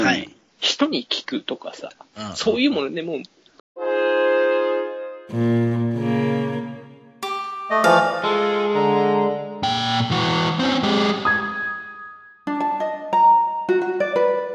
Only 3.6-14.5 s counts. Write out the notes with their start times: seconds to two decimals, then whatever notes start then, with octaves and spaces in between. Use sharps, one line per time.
3.78 D#4 F4 G#4 C5
5.31 A#2
5.95 C#3 A#3
7.23 G4 D6
7.70 A3 D#5
7.84 E3 F3 D5 F5
8.24 G#3 F4 A4
8.75 D3 A#5
9.63 A#2 G5
10.11 E3 F#4
10.59 C4 C#4
10.83 G#3 G4
11.25 D#6 G#6
12.47 D4
12.60 A5
12.80 D#5
13.13 A#5
13.69 F#4
13.82 F#4
14.00 D5
14.16 B4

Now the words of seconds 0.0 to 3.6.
はい。。人に聞くとかさ、うんそういうものでも、